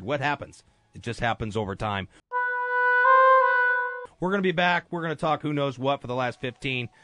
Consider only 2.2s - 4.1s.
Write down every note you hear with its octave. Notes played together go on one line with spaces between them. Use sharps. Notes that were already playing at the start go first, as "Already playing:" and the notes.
B4
C5
B4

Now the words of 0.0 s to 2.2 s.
What happens? It just happens over time.